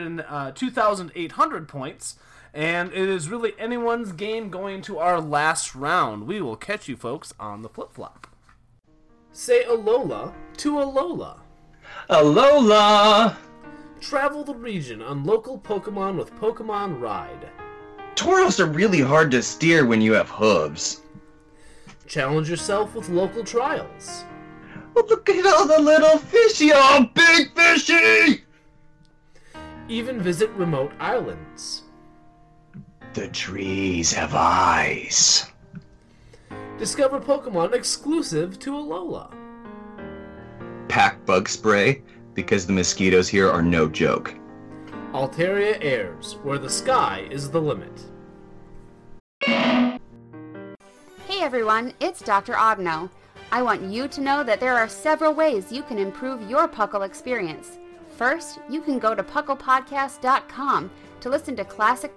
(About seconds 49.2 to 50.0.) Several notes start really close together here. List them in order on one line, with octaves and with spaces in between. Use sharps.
C#5 A#3 E5 D#5 B3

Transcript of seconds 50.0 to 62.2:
Hey everyone, it's Dr. Ogno. I want you to know that there are several ways you can improve your Puckle experience. First, you can go to pucklepodcast.com to listen to classic